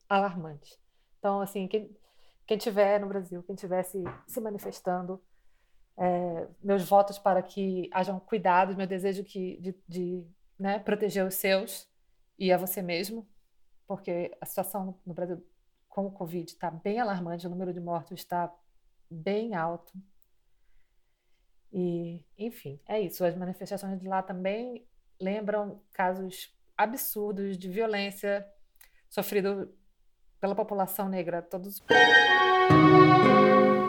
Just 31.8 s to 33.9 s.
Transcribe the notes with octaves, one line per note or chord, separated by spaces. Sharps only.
A#4 F#5 G#5 G6 A#6
F#4
C3 D#3
G#3 C4 C5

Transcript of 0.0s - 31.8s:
alarmante. Então, assim, quem, quem tiver no Brasil, quem estiver se, se manifestando, é, meus votos para que hajam cuidados, meu desejo que, de, de né, proteger os seus e a você mesmo, porque a situação no Brasil com o Covid está bem alarmante, o número de mortos está bem alto. E, enfim, é isso. As manifestações de lá também lembram casos absurdos de violência sofrido pela população negra todos